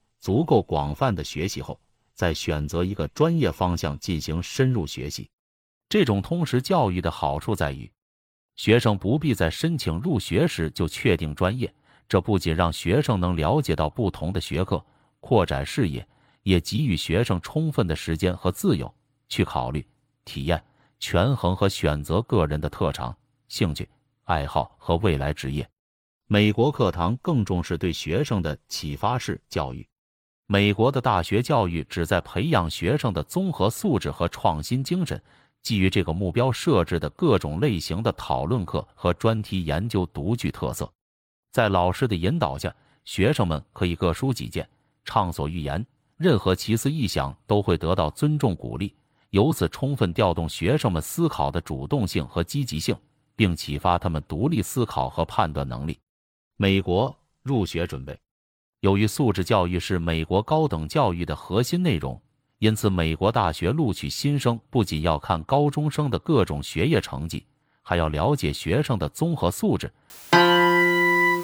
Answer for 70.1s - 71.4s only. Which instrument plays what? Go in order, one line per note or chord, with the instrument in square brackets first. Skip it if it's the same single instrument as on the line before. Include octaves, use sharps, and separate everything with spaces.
[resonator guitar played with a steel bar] F3 [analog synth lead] B5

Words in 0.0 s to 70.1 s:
足够广泛的学习后，再选择一个专业方向进行深入学习。这种通识教育的好处在于，学生不必在申请入学时就确定专业，这不仅让学生能了解到不同的学科、扩展视野，也给予学生充分的时间和自由去考虑、体验、权衡和选择个人的特长、兴趣、爱好和未来职业。美国课堂更重视对学生的启发式教育。美国的大学教育旨在培养学生的综合素质和创新精神。基于这个目标设置的各种类型的讨论课和专题研究独具特色。在老师的引导下，学生们可以各抒己见，畅所欲言，任何奇思异想都会得到尊重鼓励。由此充分调动学生们思考的主动性和积极性，并启发他们独立思考和判断能力。美国入学准备。由于素质教育是美国高等教育的核心内容，因此美国大学录取新生不仅要看高中生的各种学业成绩，还要了解学生的综合素质，